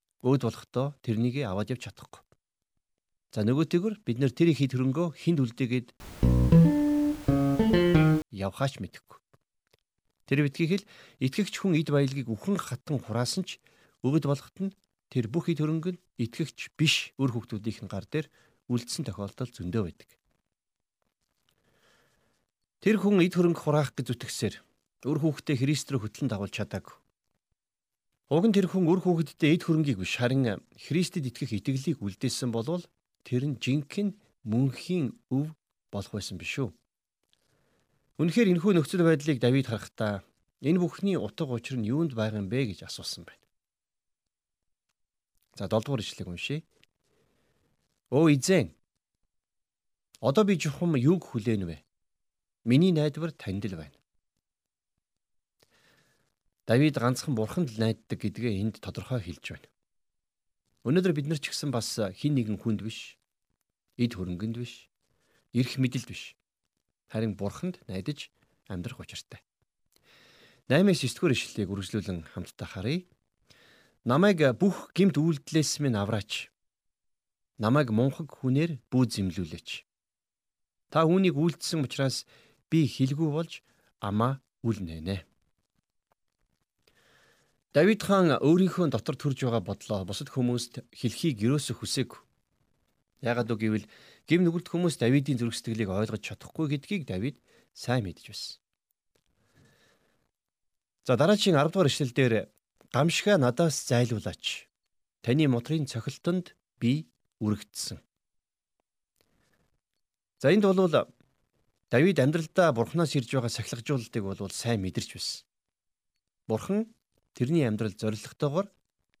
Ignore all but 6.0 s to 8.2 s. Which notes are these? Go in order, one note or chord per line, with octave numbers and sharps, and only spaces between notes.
B1
E3
D4
C#3
A3
F3
D#3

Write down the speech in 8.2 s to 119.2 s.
явхаач мэдэхгүй. Тэр битгий хэл итгэгч хүн эд баялагийг үхэн хатан хураасан ч өвөд болоход нь тэр бүх ид хөрөнгө нь итгэгч биш өр хүүхдүүдийн гар дээр үлдсэн тохиолдол зөндөө байдаг. Тэр хүн ид хөрөнгө хураах гэж зүтгэсээр өр хүүхдээ Христ рүү хөтлөн дагуулж чадаагүй. Уг нь тэр хүн өр хүүхэдтэй ид хөрөнгийг биш харин Христэд итгэх итгэлийг үлдээсэн болвол тэр нь жинхэнэ мөнхийн өв болох байсан биш үү? Үнэхээр энэхүү нөхцөл байдлыг Давид харахтаа энэ бүхний утга учир нь юунд байгаа юм бэ гэж асуусан байна. За 7 дугаар ишлэгийг уншийе. Өө эзэн. Одоо би жухам юг хүлээн вэ? Миний найдвар танд л байна. Давид ганцхан бурханд л найддаг гэдгээ энд тодорхой хэлж байна. Өнөөдөр бид нар ч гэсэн бас хин нэгэн хүнд биш, эд хөрөнгөнд биш, эрх мэдэлд биш. Харин бурханд найдаж амьдрах учиртай. 8-9 9-р ишлэлийг үргэлжлүүлэн хамтдаа харъя. Намайг бүх гимт үйлдэлээс минь авраач. Намайг мунхаг хүнээр бүү зэмлүүлээч. Та үүнийг үйлдсэн учраас би хилгүй болж амаа үлнэнэ. Давид хаан өөрийнхөө дотор төрж байгаа бодлоо бусад хүмүүст хэлхийг юусоо хүсээг. Ягаад үг гэвэл гим нүгэлт хүмүүс Давидын зүрх сэтгэлийг ойлгож чадахгүй гэдгийг Давид сайн мэдж байсан. За дараагийн 10 дугаар ишлэл дээр гамшига надаас зайлуулаач. Таны мотрын цохилтонд би үрэгдсэн. За энд бол Давид амьдралдаа Бурханаас ирж байгаа сахилгажуулалтыг бол сайн мэдэрч байсан. Бурхан тэрний амьдрал зоригтойгоор